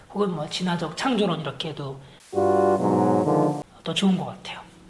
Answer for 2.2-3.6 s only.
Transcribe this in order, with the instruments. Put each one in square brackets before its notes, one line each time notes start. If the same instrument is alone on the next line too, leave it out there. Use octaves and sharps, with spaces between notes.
[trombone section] G2 G3 F4 F#4
G#2 B2 F#3
D3 D#3 F3 G#3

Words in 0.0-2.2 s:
혹은 뭐 진화적 창조론 이렇게 해도